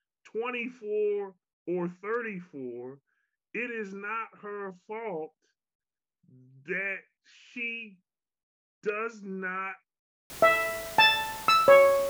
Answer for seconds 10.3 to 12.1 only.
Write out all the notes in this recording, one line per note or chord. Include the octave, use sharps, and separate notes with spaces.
E5
A5
E6
C#5